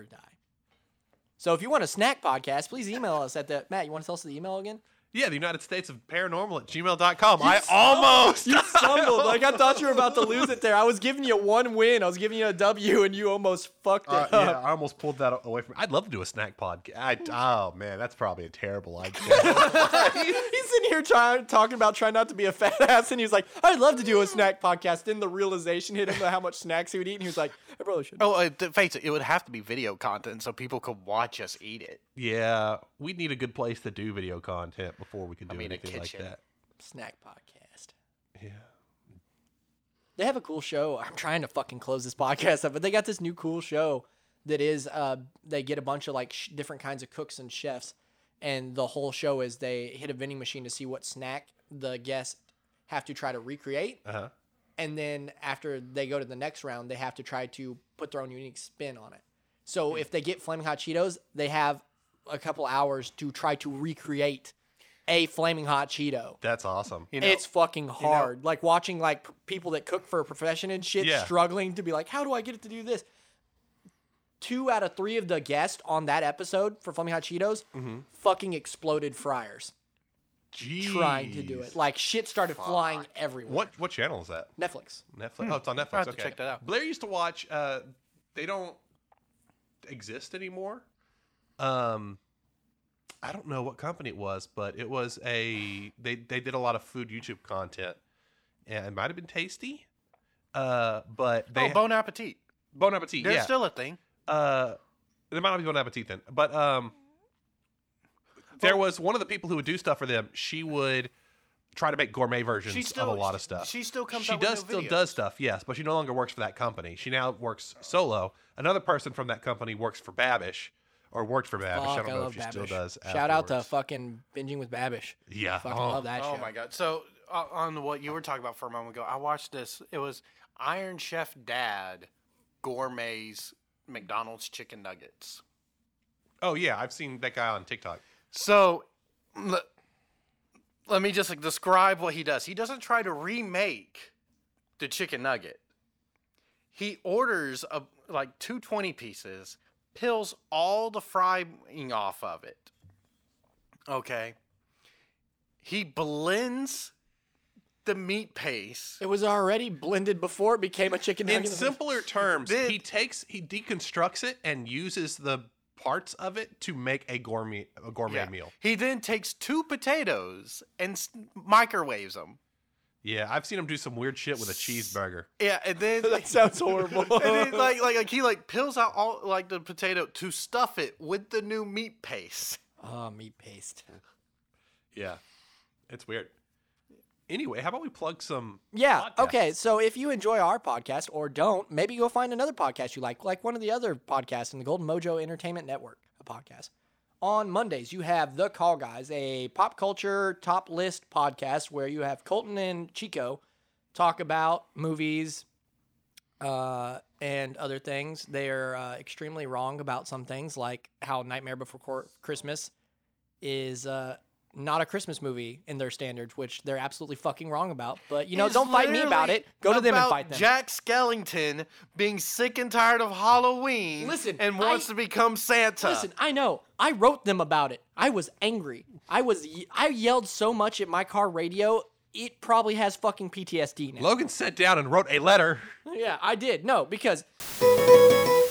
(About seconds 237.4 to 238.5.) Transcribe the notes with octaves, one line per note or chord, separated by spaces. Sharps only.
G#2 B4
E3 C#5
B4
G#2 C#5
E3 C#5
B4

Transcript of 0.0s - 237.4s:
die. So if you want a snack podcast, please email us at the Matt. You want to tell us the email again? Yeah, the United States of Paranormal at gmail.com. I almost. You stumbled. like I thought you were about to lose it there. I was giving you one win. I was giving you a W, and you almost fucked it Uh, up. yeah, I almost pulled that away from. I'd love to do a snack podcast. I, oh man, that's probably a terrible idea. He's in here trying talking about trying not to be a fat ass, and he's like, "I'd love to do a snack podcast." Then the realization hit him of how much snacks he would eat, and he was like, "I probably should." Oh, uh, face it, it would have to be video content so people could watch us eat it. Yeah, we'd need a good place to do video content before we could do mean, a anything like that. Snack podcast. Yeah. They have a cool show. I'm trying to fucking close this podcast up, but they got this new cool show that is uh they get a bunch of like sh- different kinds of cooks and chefs and the whole show is they hit a vending machine to see what snack the guests have to try to recreate. Uh-huh. And then after they go to the next round, they have to try to put their own unique spin on it. So if they get flaming hot Cheetos, they have a couple hours to try to recreate a flaming hot Cheeto That's awesome. You know, it's fucking hard. like watching like p- people that cook for a profession and shit Yeah. struggling to be like, how do I get it to do this? Two out of three of the guests on that episode for Flaming Hot Cheetos Mm-hmm. fucking exploded fryers trying to do it. Like shit started flying everywhere. What what channel is that? Netflix. Netflix. Oh, it's on Netflix. have to okay. check that out. Blair used to watch. Uh, they don't exist anymore. Um, I don't know what company it was, but it was a they they did a lot of food YouTube content, and it might have been tasty. Uh, but they oh, Bon Appetit. Bon Appetit. There's yeah, still a thing. uh, it might not be Bon Appetit then, but um, there was one of the people who would do stuff for them. She would try to make gourmet versions still- of a lot of stuff. she still comes She out with does still videos. does stuff, yes, but she no longer works for that company. She now works solo. Another person from that company works for Babish, or worked for Babish. I don't I, know love if she still Babish. does. Shout out to fucking binging with Babish. Yeah. Fucking Oh. love that Oh show. my god! So uh, on what you were talking about for a moment ago, I watched this. It was Iron Chef Dad gourmets McDonald's chicken nuggets. Oh yeah, I've seen that guy on TikTok. So l- let me just like, describe what he does. He doesn't try to remake the chicken nugget. He orders a, like 220 pieces, peels all the frying off of it. Okay. He blends the meat paste. It was already blended before it became a chicken In nugget. simpler terms, Did- he takes he deconstructs it and uses the parts of it to make a gourmet a gourmet meal. He then takes two potatoes and s- microwaves them. Yeah, I've seen him do some weird shit with a cheeseburger. Yeah, and then that sounds horrible. and then, like, like like he like peels out all like the potato to stuff it with the new meat paste. oh, meat paste. Yeah, it's weird. Anyway, how about we plug some? Yeah. podcasts? Okay. So if you enjoy our podcast or don't, maybe go find another podcast you like, like one of the other podcasts in the Golden Mojo Entertainment Network, a podcast. On Mondays, you have The Call Guys, a pop culture top list podcast where you have Colton and Chico talk about movies uh, and other things. They are uh, extremely wrong about some things, like how Nightmare Before Christmas is uh, not a Christmas movie in their standards, which they're absolutely fucking wrong about. But you know, It's don't fight me about it. Go to them and fight them. Jack Skellington being sick and tired of Halloween. Listen, and wants I- to become Santa. Listen, I know. I wrote them about it. I was angry. I was. I yelled so much at my car radio. It probably has fucking PTSD now. Logan sat down and wrote a letter. Yeah, I did. No, because